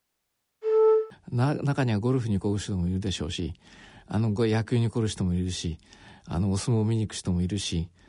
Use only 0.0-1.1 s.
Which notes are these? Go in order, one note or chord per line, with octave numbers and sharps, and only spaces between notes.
A4